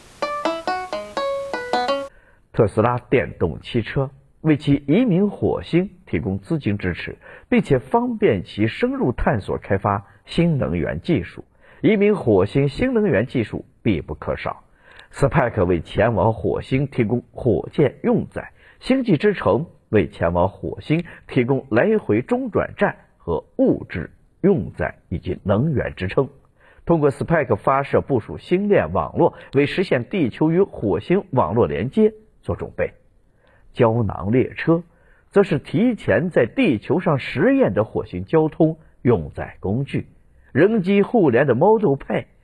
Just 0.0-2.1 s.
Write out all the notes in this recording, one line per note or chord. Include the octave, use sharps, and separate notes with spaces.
D5
E4
F#4
G#3
C#5
B4
B3
C#4